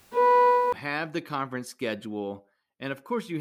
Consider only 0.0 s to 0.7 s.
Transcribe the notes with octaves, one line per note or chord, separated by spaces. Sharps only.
B4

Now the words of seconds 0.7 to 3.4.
have the conference schedule. And of course, you